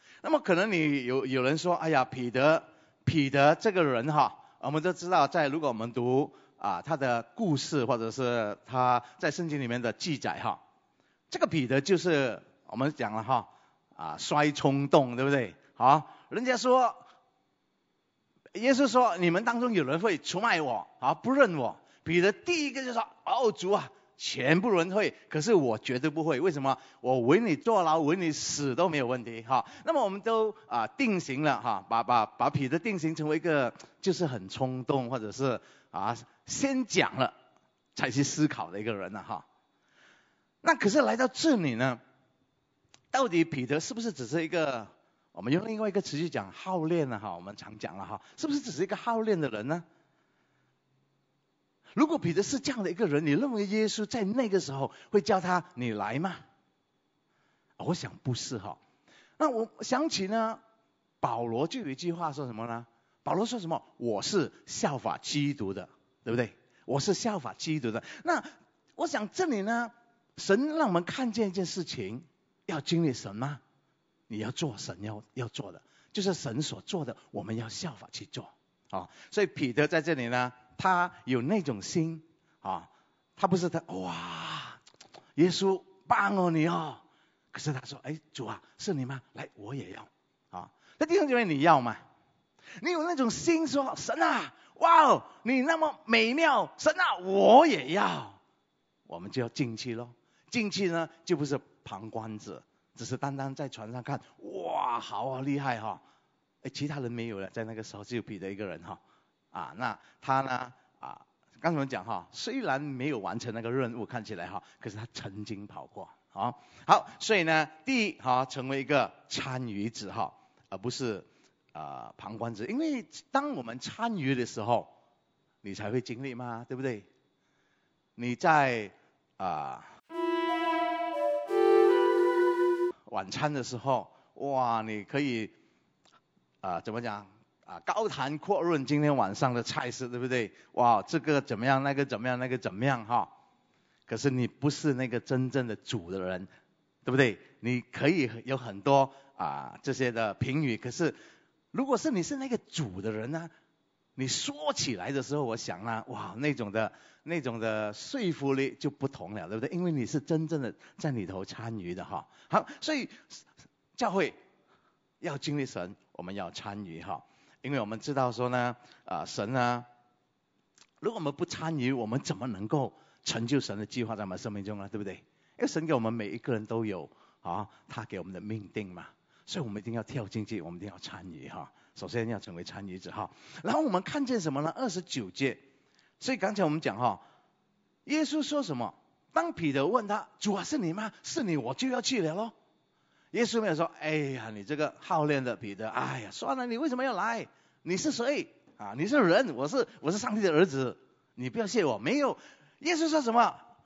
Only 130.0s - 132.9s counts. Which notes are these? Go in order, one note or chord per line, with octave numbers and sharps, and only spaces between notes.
E4 F4
F5
D5
F4 G4 A4
B4